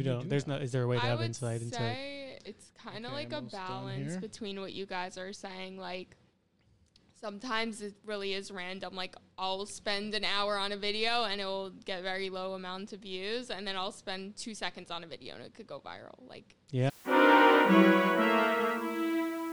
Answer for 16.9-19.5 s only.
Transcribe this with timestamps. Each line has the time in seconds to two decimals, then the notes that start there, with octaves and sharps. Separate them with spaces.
17.08 C4 D4 D#4 F#4 A#4 B4
17.68 F#3 G3 E4 B4 C#5
18.14 A3 A#3 E5
18.77 E4